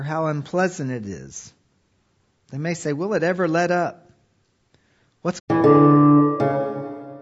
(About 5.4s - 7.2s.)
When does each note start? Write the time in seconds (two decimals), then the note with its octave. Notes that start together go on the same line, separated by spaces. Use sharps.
5.50 E3
5.64 D3
6.40 C#3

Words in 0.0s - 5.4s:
how unpleasant it is. They may say, Will it ever let up? What's